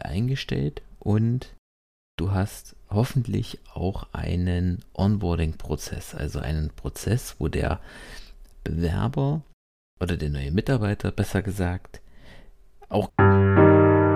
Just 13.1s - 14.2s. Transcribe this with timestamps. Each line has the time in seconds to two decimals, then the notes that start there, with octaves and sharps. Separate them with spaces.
13.19 G2
13.56 D#3 G3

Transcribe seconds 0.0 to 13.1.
eingestellt und du hast hoffentlich auch einen Onboarding-Prozess, also einen Prozess, wo der Bewerber oder der neue Mitarbeiter, besser gesagt, auch